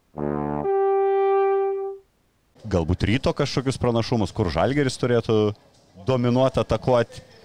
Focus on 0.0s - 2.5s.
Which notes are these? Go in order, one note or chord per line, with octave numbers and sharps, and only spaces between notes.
D2
G4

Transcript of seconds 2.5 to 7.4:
galbūt ryto kažkokius pranašumus, kur Žalgeris turėtų dominuoti, atakuoti.